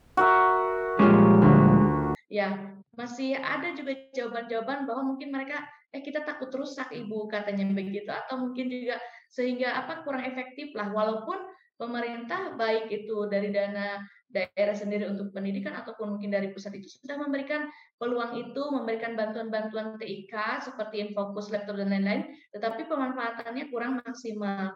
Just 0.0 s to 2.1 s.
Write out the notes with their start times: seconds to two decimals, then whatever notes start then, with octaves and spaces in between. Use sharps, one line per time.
0.17 F#4 A#4 E5
0.99 A#2 F3 G3 G#3 C#4 F4 G4 G#4
1.42 D2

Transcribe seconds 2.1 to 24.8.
Ya, masih ada juga jawaban-jawaban bahwa mungkin mereka eh kita takut rusak Ibu katanya begitu atau mungkin juga sehingga apa kurang efektif lah walaupun pemerintah baik itu dari dana daerah sendiri untuk pendidikan ataupun mungkin dari pusat itu sudah memberikan peluang itu, memberikan bantuan-bantuan TIK seperti Infokus, laptop dan lain-lain, tetapi pemanfaatannya kurang maksimal